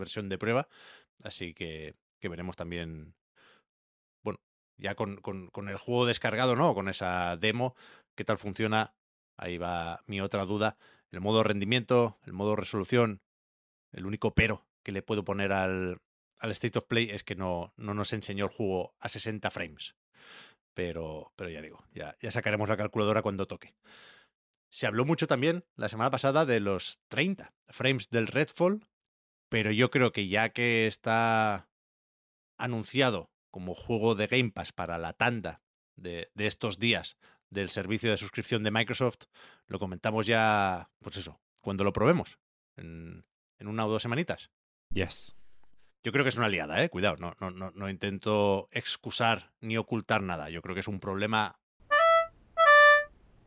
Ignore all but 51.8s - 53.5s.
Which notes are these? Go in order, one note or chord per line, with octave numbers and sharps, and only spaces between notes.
D5
E5
E5
D5